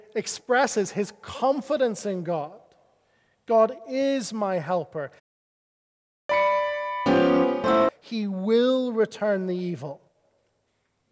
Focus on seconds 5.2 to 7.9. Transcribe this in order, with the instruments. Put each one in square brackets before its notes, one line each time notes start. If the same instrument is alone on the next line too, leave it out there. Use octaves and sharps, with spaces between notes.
[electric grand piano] D5 B5 C#7
[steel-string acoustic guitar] F3 C#4 G4 [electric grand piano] B3
[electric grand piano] A3 E6 [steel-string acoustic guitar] E4 F#4 C5